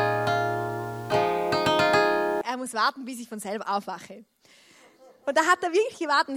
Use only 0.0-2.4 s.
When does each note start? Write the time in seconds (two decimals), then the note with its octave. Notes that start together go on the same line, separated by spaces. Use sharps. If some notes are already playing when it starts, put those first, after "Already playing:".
Already playing: A#2 A#3 D#4 F4 G#4
0.27 F4
1.10 F3 G#3 D#4
1.52 D#4
1.66 D#4
1.79 F4
1.93 G#4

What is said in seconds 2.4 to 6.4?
Er muss warten, bis ich von selber aufwache. Und da hat er wirklich gewartet.